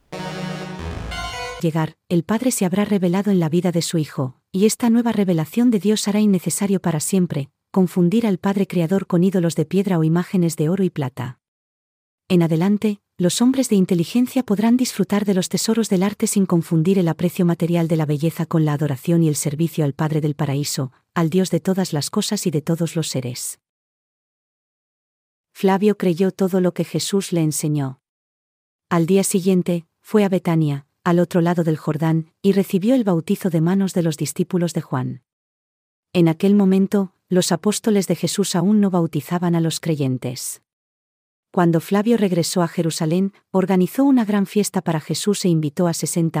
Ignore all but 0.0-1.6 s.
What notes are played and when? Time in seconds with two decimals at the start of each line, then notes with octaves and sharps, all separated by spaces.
0.12 D#3 F#3
0.79 E2
0.91 A1
1.11 F5 F#5 C6
1.32 B4 C#7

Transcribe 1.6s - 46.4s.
llegar, el Padre se habrá revelado en la vida de su Hijo, y esta nueva revelación de Dios hará innecesario para siempre, confundir al Padre Creador con ídolos de piedra o imágenes de oro y plata. En adelante, los hombres de inteligencia podrán disfrutar de los tesoros del arte sin confundir el aprecio material de la belleza con la adoración y el servicio al Padre del Paraíso, al Dios de todas las cosas y de todos los seres. Flavio creyó todo lo que Jesús le enseñó. Al día siguiente, fue a Betania, al otro lado del Jordán, y recibió el bautizo de manos de los discípulos de Juan. En aquel momento, los apóstoles de Jesús aún no bautizaban a los creyentes. Cuando Flavio regresó a Jerusalén, organizó una gran fiesta para Jesús e invitó a sesenta